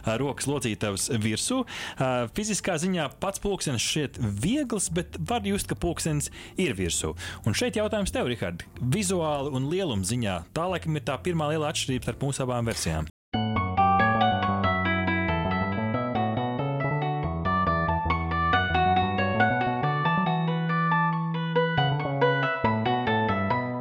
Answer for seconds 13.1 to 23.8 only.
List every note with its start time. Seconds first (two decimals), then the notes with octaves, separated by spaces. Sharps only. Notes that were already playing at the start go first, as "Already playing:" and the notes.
13.33 A2 F#5
13.55 F#2 C#6
13.77 F#2 G4
13.99 A2 C#5
14.15 A2
14.21 F#5
14.32 G2
14.42 C#6
14.48 G2
14.63 F#2 E5
14.85 E4
15.07 E4
15.28 E2 A4
15.45 F#2
15.51 E5
15.61 G2
15.72 E4
15.77 A2
15.94 B2 E5
16.15 A2 F#4
16.37 B2 F#4
16.59 C#3 A4
16.80 C#3 E5
16.91 D3
17.02 F#4
17.23 E2 C#6
17.45 F#2 D5
17.66 E2 D5
17.88 E2 A5
18.05 E2 C#6
18.31 D5
18.53 F#2 F#5
18.70 E2 F#4
18.85 F#2
18.96 F#4
19.02 G2
19.18 G2 C#5
19.34 A2
19.40 F#5
19.50 B2
19.61 F#4
19.67 B2
19.83 D3 D5
20.05 E3 A5
20.17 F#3
20.26 E3 F#4
20.48 B4
20.69 D5
20.91 A5
21.13 C#6
21.34 B4
21.55 B4
21.77 C#3 F#5
21.92 D3
22.00 C#6
22.05 C#3
22.21 B4
22.43 E5
22.64 A2 B5
22.85 B2 F#4
23.07 A2 A4
23.28 G2 E5
23.50 B2 B5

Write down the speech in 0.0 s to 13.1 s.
rokas locītavas virsū fiziskā ziņā pats pulkstenis šķiet viegls, bet var just, ka pulkstenis ir virsū. Un šeit jautājums tev, Rihard, vizuāli un lieluma ziņā. Tā laikam ir tā pirmā liela atšķirība starp mūsu abām versijām.